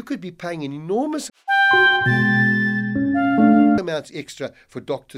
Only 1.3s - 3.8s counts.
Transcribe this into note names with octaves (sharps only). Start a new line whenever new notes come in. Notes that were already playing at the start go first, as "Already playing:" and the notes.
G5
F#4 C6
B2 G#3 A6
C#4
F5
A3 D4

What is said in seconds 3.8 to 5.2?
amounts extra for doctor